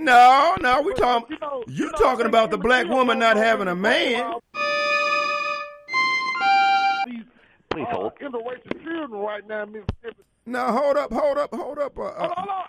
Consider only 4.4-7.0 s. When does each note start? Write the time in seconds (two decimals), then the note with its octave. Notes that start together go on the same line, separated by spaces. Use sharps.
4.56 D5 D#6
5.91 C6 C7
6.37 G5 F6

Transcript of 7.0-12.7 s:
these, Please uh, hold. interracial children right now Mississippi. Now hold up, hold up, hold up. Uh, Hold uh, on, hold on.